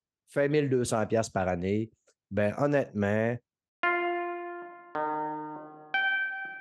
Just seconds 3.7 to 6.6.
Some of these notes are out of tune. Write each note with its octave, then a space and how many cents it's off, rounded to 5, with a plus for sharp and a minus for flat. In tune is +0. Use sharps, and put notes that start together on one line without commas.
F4 +0
D#3 -35
G5 -20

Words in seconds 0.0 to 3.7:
Fais 1200 pièces par année. Ben, honnêtement,